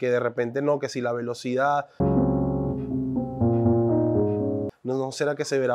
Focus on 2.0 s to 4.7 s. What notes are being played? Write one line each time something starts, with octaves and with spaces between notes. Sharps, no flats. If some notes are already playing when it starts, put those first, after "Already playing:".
Already playing: C#2 F#3
C4
G#3
C3
C3
C4
A#2
A#2
D#4
G#2
C#4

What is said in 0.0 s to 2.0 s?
que de repente no, que si la velocidad